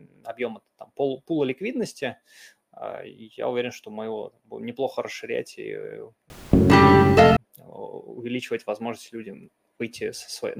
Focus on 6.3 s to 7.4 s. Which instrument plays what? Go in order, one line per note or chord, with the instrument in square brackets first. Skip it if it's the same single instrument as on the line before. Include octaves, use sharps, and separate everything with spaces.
[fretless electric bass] C#2 F#2 A2
[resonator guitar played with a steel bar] D3 G3 G4
[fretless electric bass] F1 [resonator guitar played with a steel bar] A4 D#5 F5